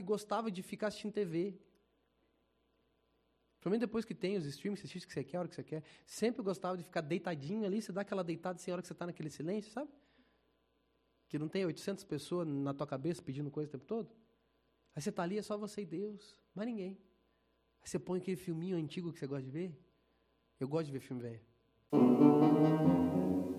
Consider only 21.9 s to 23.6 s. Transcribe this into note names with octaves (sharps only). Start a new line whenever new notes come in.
D3
B2
D3
D#3
D#3
F2
F#2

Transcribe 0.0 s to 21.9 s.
gostava de ficar assistindo TV. Principalmente depois que tem os streams, você assiste o que você quer, a hora que você quer. Sempre gostava de ficar deitadinho ali, você dá aquela deitada sem assim, hora que você está naquele silêncio, sabe? Que não tem 800 pessoas na tua cabeça pedindo coisa o tempo todo. Aí você está ali, é só você e Deus, mais ninguém. Aí você põe aquele filminho antigo que você gosta de ver. Eu gosto de ver filme velho.